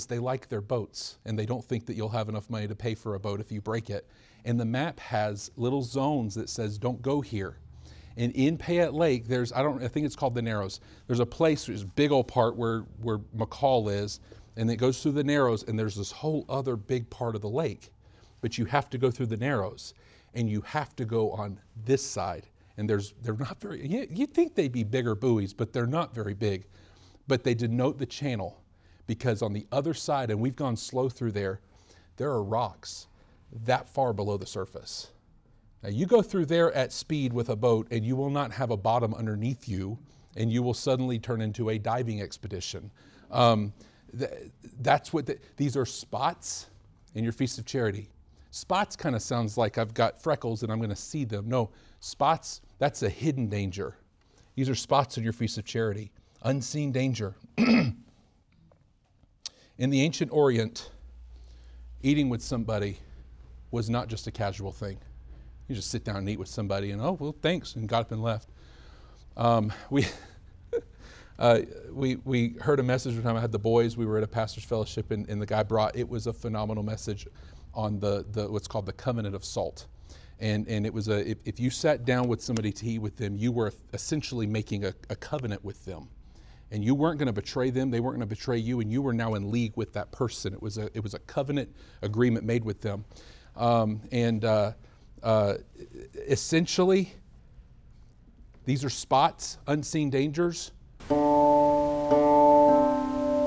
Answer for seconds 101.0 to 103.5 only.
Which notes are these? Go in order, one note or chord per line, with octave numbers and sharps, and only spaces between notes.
D3
D3
C4